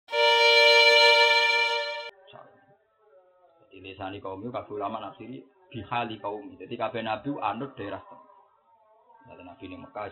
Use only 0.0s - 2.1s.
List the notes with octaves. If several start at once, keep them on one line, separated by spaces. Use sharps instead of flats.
A#4 D5